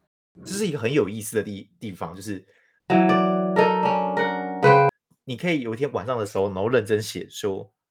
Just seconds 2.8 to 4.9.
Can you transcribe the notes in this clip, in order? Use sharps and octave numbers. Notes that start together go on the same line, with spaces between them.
E3 F#3
D5
D#4 A4 A#4
C#4 D4
A#4 F#5
C#3 B4 C5 G5